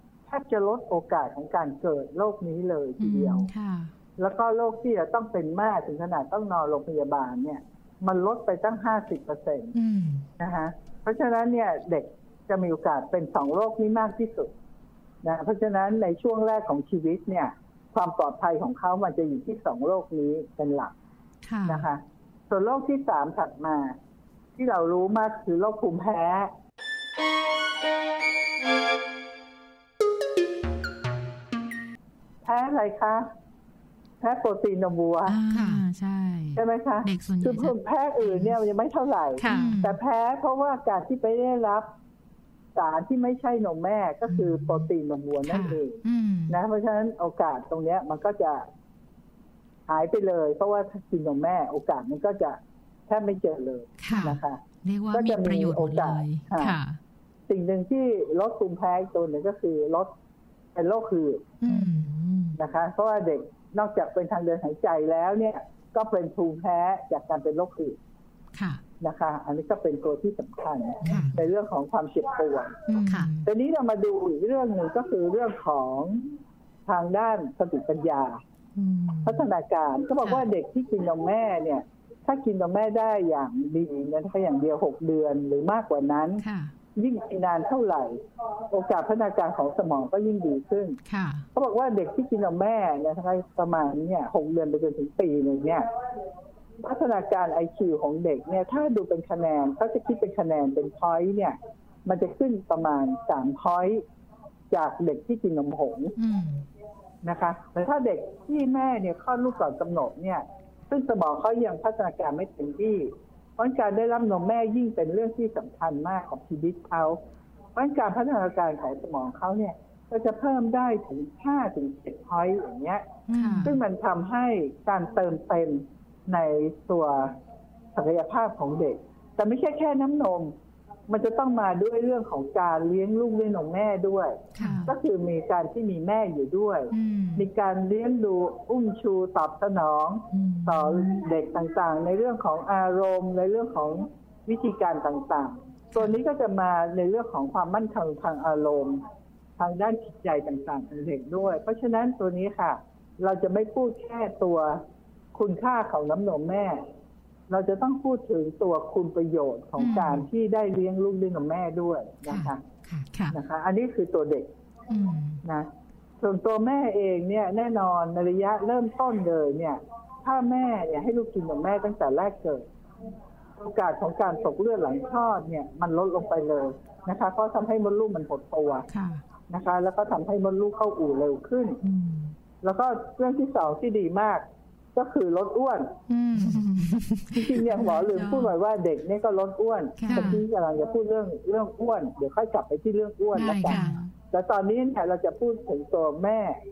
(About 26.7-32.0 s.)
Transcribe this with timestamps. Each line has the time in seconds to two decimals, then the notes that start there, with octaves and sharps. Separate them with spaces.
26.83 A6
27.16 D#4 B5 C#6
27.49 C#6 F#6
27.80 D#4 G5
28.19 D#4 C#7 D7
28.62 C4 A4 F5 D6 G#6 D7
30.00 G#4
30.21 C#5
30.37 F4
30.63 D#2
30.84 F6
31.04 B2
31.52 A#3
31.71 A#6